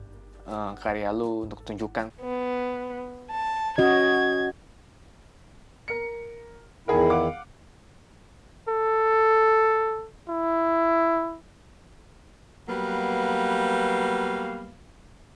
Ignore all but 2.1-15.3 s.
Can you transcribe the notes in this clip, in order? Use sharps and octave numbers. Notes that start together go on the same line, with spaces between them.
B3
A5
C#4 F#4 D#5 G#6
A#4 C#7
E2 D#3 E4 G#4 A#4
F5 F#5 D6
A4
E4
F#3 G3 A#3 B3 B4 F5